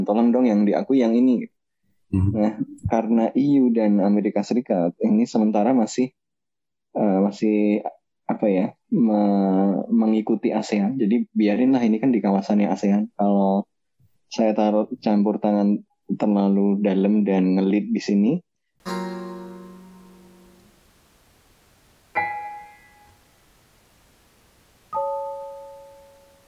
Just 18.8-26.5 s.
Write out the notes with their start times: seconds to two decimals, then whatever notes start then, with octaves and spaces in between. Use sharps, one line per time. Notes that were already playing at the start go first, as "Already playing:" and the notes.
18.86 F#3 A#3 F4 G4 A#4
22.15 G#5 B6 C7 D7
24.93 C#5 A5 D#6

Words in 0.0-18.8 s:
Tolong dong yang diakui yang ini. Mm-hmm. Nah, karena EU dan Amerika Serikat ini sementara masih uh, masih apa ya me mengikuti ASEAN. Jadi biarinlah ini kan di kawasannya ASEAN. Kalau saya taruh campur tangan terlalu dalam dan ngelit di sini,